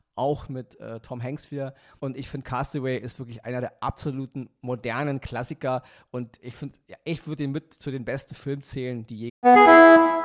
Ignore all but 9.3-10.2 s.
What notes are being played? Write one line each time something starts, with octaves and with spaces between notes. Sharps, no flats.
B3
G#4
E4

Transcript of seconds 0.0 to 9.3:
auch mit äh, Tom Hanks wieder. Und ich finde, Castaway ist wirklich einer der absoluten modernen Klassiker. Und ich finde, ja, ich würde ihn mit zu den besten Filmen zählen, die je